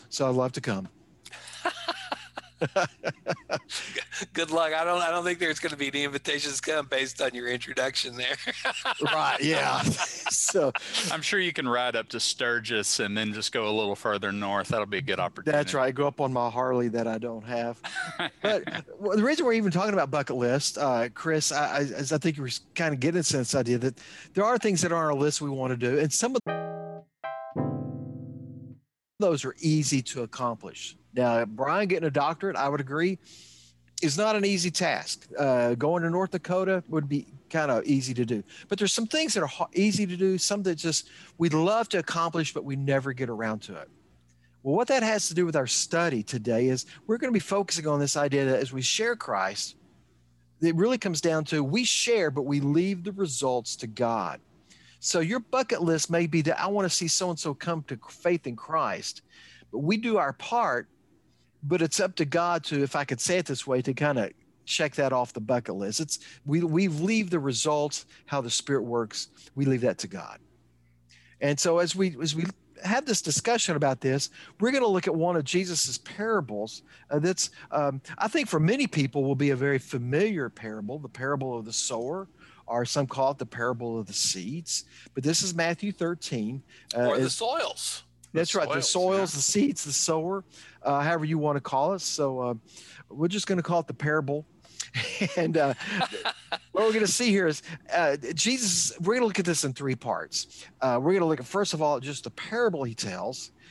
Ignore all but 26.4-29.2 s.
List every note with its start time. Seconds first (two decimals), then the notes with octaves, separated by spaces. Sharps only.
26.46 E3 G#4 D5 D#5 G5
27.24 E5 G5 C6
27.56 G#2 B2 D3 B3 C4 E4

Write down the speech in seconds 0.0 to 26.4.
So I'd love to come. Good luck. I don't. I don't think there's going to be any invitations come based on your introduction there. right. Yeah. so I'm sure you can ride up to Sturgis and then just go a little further north. That'll be a good opportunity. That's right. Go up on my Harley that I don't have. but well, the reason we're even talking about bucket list, uh, Chris, I, I, I think you were kind of getting into this idea that there are things that are on our list we want to do, and some of